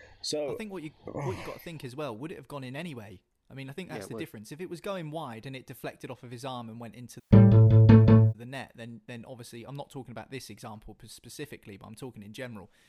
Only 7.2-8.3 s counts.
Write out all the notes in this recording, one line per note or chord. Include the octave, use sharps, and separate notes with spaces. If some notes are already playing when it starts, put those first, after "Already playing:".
A2 G3
A2
A2
A2 A3
A2 A3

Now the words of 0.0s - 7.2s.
So I think what you what you got to think as well. Would it have gone in anyway? I mean, I think that's yeah, the would. difference. If it was going wide and it deflected off of his arm and went into